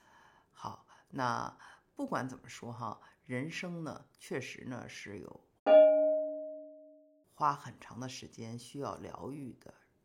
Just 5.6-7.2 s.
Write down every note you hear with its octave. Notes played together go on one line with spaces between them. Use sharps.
D4 C5 D#5 G#5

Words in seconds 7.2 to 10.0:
花很长的时间需要疗愈的，